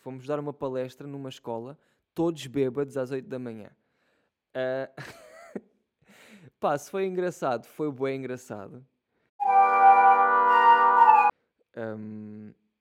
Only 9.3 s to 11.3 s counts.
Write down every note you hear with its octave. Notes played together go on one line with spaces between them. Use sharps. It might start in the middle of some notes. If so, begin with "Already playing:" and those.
G#5
G3 A#3 D4 G4 B4 G5
A#5
A#5
A5
G#5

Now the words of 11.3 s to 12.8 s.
Um,